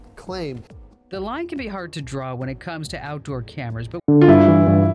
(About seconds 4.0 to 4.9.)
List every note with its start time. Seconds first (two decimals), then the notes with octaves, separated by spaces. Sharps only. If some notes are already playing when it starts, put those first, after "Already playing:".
4.08 D3
4.21 F4
4.28 G2 E4
4.48 E3
4.67 G2